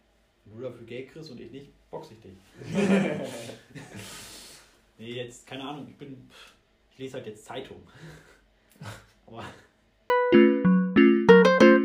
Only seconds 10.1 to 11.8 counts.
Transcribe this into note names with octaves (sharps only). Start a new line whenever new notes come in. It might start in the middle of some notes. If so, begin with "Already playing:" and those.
Already playing: B4
A3 C#4 F4
F#3
A3 C#4 F4
F#3 A#4
C5
A3 C#4 F4 C5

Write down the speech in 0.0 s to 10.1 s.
Wenn du dafür Geld kriegst und ich nicht, boxe ich dich. nee, jetzt, keine Ahnung, ich bin. Ich lese halt jetzt Zeitung. Aber.